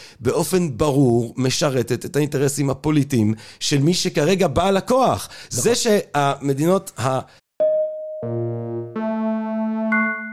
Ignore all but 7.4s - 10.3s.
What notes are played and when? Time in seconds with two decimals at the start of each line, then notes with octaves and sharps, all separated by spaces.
7.60 D#5
8.22 A#2
8.96 A3
9.92 C#6 F#6 C7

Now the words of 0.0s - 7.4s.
באופן ברור משרתת את האינטרסים הפוליטיים של מי שכרגע בעל הכוח. זה שהמדינות ה...